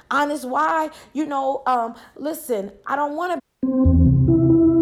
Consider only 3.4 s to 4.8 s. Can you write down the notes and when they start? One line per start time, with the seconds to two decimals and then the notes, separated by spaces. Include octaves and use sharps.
3.63 C4
3.85 E2
4.06 C3
4.28 E4
4.50 E4